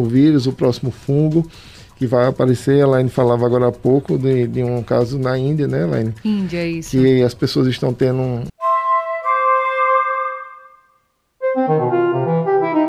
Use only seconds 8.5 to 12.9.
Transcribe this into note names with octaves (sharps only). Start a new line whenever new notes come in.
E5 C6
C5 D6
C5
C4
D#3
B2
F4
C3
E3
G4
E4
D#4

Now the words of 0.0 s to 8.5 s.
vírus, o próximo fungo que vai aparecer. A Elaine falava agora há pouco de, de um caso na Índia, né, Elaine? Índia, isso. Que as pessoas estão tendo